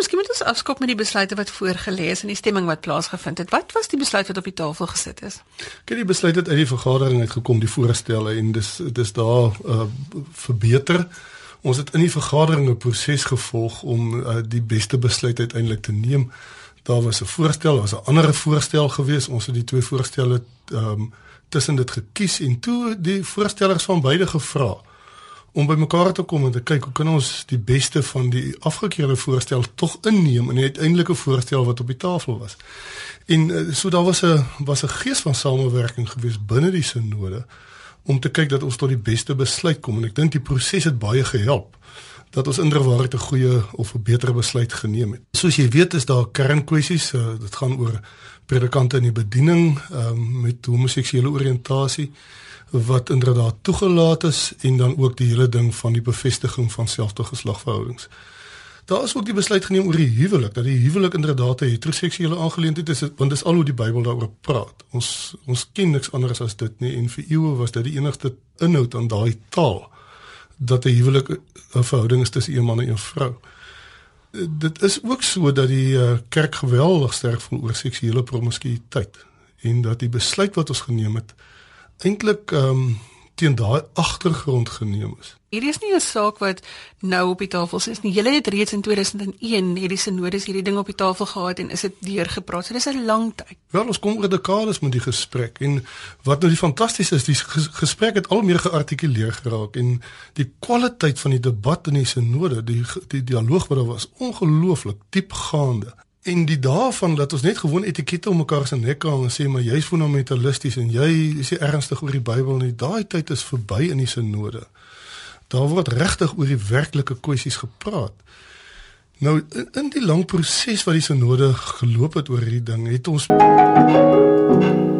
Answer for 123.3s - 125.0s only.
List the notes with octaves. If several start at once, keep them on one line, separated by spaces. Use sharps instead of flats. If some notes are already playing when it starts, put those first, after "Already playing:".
Already playing: D#3 G#3 B3 D#5 F#5
G#5
F#5
D#3 B3 F#5
C#5
G#4
D#3 F#3 B3